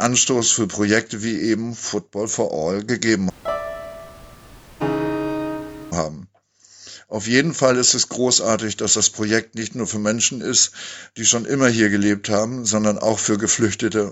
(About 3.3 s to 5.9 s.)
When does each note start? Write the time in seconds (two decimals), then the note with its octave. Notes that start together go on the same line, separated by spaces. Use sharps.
3.45 D5 E5
4.81 C#3 E3 D#4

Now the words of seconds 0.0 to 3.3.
Anstoß für Projekte wie eben Football for All gegeben